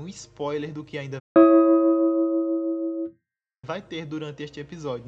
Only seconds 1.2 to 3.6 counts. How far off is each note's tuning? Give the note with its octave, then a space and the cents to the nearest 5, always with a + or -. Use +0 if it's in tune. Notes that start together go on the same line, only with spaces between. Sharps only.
E4 +0 C#5 -15 D#6 +15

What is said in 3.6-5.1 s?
vai ter durante este episódio,